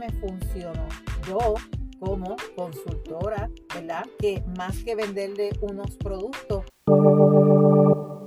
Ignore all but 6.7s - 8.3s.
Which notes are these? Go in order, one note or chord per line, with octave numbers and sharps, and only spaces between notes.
D3 G3